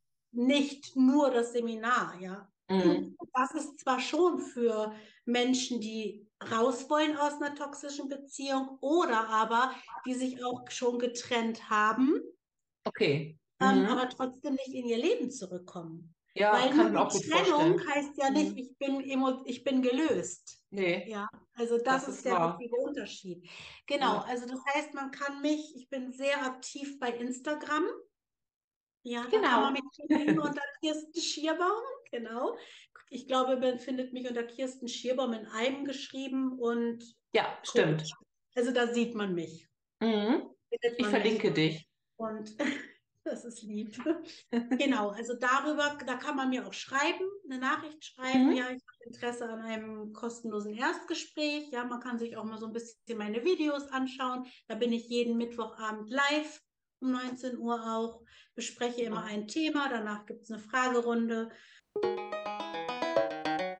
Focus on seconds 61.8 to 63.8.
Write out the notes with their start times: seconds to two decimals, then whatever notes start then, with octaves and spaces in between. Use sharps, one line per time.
61.96 G#4
62.03 G#3 F#4 A#4
62.17 G#3
62.32 D#5
62.46 G#3
62.60 E4
62.74 E3
62.89 B3
63.02 E4
63.16 D#3 C#5 E5
63.30 D#3
63.45 D#3
63.59 F#3